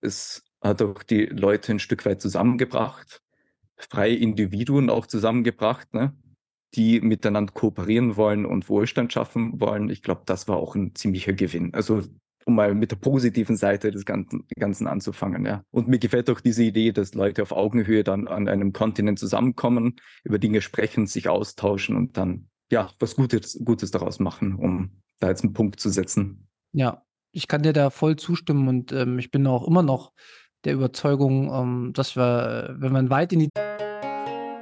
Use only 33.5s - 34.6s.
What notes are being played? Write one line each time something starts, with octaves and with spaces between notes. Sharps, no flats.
G#3
G#3
C#4
A#3